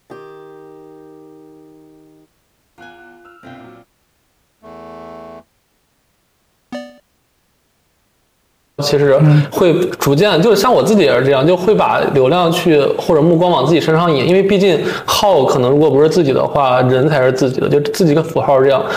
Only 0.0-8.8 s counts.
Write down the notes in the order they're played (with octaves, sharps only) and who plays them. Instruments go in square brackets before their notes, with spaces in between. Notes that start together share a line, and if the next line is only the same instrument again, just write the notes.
[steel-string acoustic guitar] D#3 G4
[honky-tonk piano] E2 F#6 [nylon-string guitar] F4 G#5
[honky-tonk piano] E6 F6
[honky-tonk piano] G1 C2 [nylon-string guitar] C4 F4 G5
[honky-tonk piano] A#2 F#3
[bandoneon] E2 A3
[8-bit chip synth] B3 D5